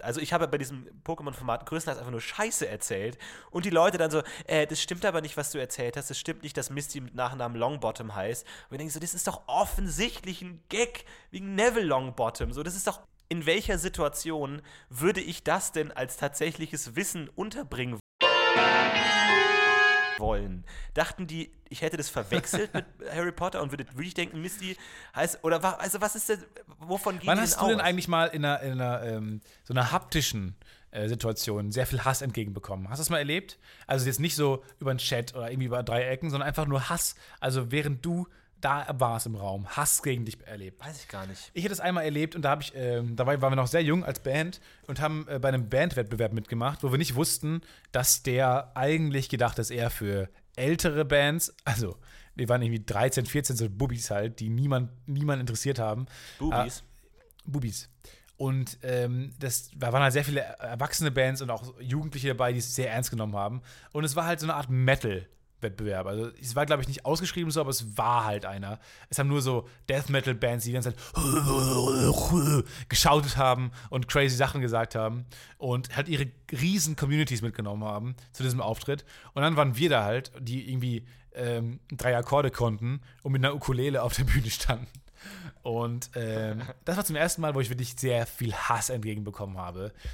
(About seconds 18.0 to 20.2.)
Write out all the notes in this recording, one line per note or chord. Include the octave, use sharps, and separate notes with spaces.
F4 A4 A#4 C5 D5 B5
B2 A3 E5 F#5
G#3 G#4 A#5 G6 D#7
G4 F#5 G#5 C6 A6
C6